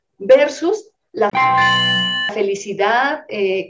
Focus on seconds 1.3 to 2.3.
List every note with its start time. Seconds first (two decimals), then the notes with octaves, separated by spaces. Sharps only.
1.33 B1 G5 C6
1.58 A6 F#7